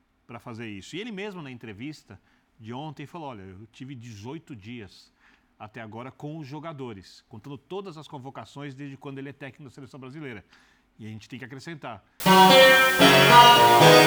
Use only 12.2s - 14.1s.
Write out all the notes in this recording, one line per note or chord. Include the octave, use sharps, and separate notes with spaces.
F#3
C4
F#2 C#3 E5
A#3
A#2
D#3 G#3 B3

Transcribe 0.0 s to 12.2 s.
para fazer isso. E ele mesmo, na entrevista de ontem, falou: olha, eu tive 18 dias até agora com os jogadores, contando todas as convocações desde quando ele é técnico da seleção brasileira. E a gente tem que acrescentar,